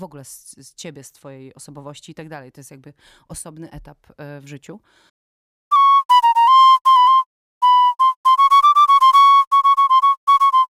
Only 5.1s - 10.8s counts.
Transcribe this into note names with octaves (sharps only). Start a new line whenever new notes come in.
D6
C#6
B5
A#5
A#5
C6
C6
B5
C6
B5
C6
C6
C#6
C#6
D6
D6
C#6
C6
C#6
C#6
C#6
C#6
C6
C#6
C#6
C#6
C6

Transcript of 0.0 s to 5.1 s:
ogóle z, z ciebie, z twojej osobowości i tak dalej. To jest jakby osobny etap e, w życiu.